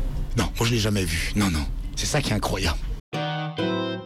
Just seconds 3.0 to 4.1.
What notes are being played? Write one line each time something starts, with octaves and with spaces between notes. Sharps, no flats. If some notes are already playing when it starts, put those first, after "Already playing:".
D#3 D#4 D5 F#5
A2 F#3 C4 E4 B4 C5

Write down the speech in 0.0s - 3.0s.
Non, moi je l'ai jamais vue. Non, non. C'est ça qui est incroyable.